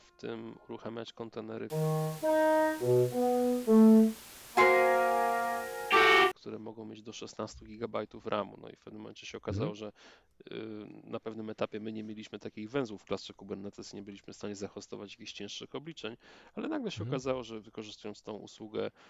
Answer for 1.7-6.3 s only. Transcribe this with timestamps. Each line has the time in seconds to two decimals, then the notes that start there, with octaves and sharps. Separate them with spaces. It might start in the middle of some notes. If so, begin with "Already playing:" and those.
1.71 D#3
2.23 D#4
2.81 B2
3.12 B3
3.67 A3
4.57 A#3 F#4 A#4 C5 G#5
5.93 F#4 G4 A4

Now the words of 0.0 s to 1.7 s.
w tym uruchamiać kontenery,